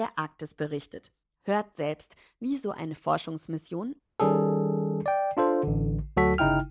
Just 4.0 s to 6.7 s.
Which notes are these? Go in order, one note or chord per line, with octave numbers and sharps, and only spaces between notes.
D#3 G3 C#4 G#4 A4
D5 G5
D4 F4 A4 C5
A1 D3
D2 F#3 F#4 A4 B6
G1 C#3 D#4 E4 G5 F6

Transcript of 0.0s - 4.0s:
der Arktis berichtet. Hört selbst, wie so eine Forschungsmission